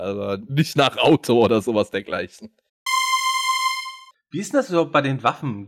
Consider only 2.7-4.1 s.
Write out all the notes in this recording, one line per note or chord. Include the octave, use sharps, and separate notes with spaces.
C6